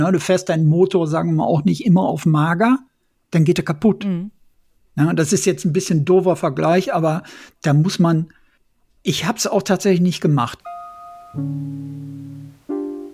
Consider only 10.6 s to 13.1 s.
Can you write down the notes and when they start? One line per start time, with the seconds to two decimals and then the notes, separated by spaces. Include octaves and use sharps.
10.65 F5 D#6
11.34 A2 D3 C#4
12.69 D4 F4 G4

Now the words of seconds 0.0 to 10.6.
Ne? Du fährst deinen Motor, sagen wir mal, auch nicht immer auf mager, dann geht er kaputt. Mhm. Ja, das ist jetzt ein bisschen doofer Vergleich, aber da muss man. Ich habe es auch tatsächlich nicht gemacht.